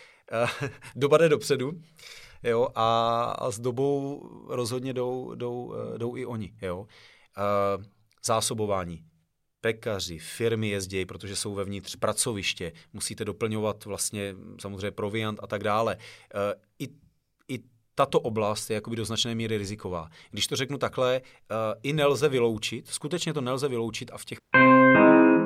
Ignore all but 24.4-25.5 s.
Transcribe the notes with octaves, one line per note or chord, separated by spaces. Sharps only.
C3 C5
E3 G#3 C4 D#4